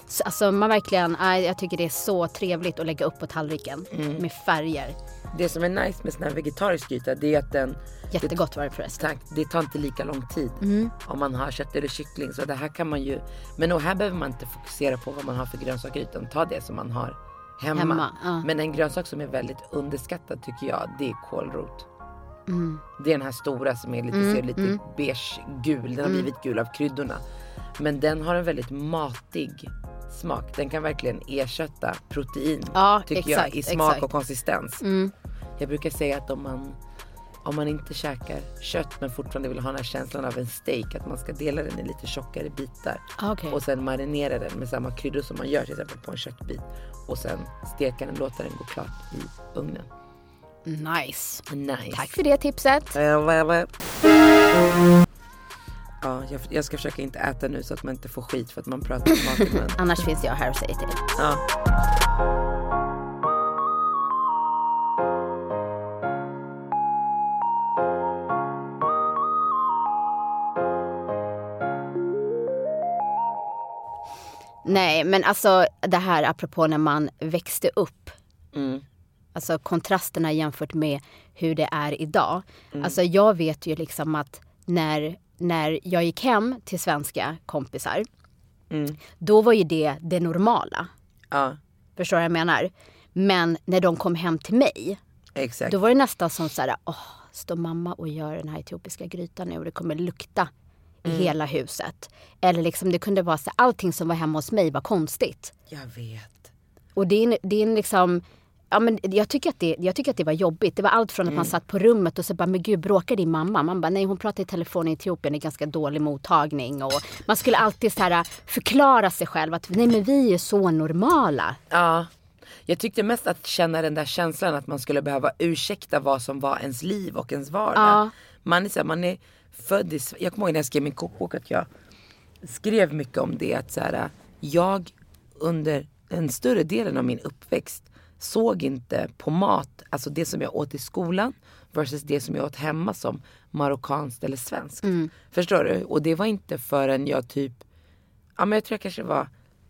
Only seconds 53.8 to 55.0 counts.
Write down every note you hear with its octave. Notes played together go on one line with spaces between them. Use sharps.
D#4 G#4 E5 F5
F3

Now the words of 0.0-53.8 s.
Så, alltså man verkligen, jag tycker det är så trevligt att lägga upp på tallriken. Mm. Med färger. Det som är nice med sån här vegetarisk gryta det är att den Jättegott var det förresten. Tack. Det tar inte lika lång tid Mm. om man har kött eller kyckling. Så det här kan man ju, men här behöver man inte fokusera på vad man har för grönsaker utan ta det som man har hemma. Hemma, ja. Men en grönsak som är väldigt underskattad tycker jag, det är kålrot. Mm. Det är den här stora som är lite, ser lite beige gul. Den har Mm. blivit gul av kryddorna. Men den har en väldigt matig smak. Den kan verkligen ersätta protein. Ja, tycker exakt, jag i smak exakt. Mm. och konsistens. Jag brukar säga att om man, om man inte käkar kött men fortfarande vill ha den här känslan av en steak. Att man ska dela den i lite tjockare bitar. Ah, okej. Och sen marinera den med samma kryddor som man gör till exempel på en köttbit. Och sen steka den, låta den gå klart i ugnen. Nice. Nice. Tack för det tipset.